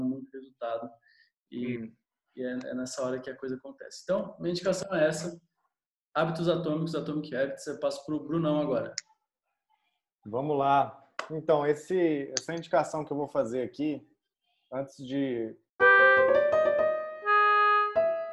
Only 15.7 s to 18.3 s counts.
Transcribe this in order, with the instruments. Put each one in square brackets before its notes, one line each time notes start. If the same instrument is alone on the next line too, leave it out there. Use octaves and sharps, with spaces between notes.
[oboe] G4 [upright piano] B4
[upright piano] C5
C5
C#5
D5
D#5
D5
D#5
[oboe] G#4
[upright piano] E5